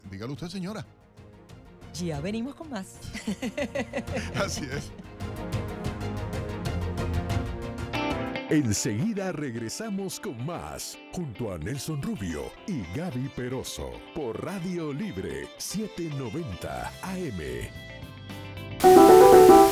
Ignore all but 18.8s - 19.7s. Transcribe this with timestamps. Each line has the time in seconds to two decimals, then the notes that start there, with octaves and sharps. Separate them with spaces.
18.84 F#4
18.96 E4 G4
19.08 F#4 A4
19.20 G4 B4
19.32 F#4 A4
19.49 E4 G4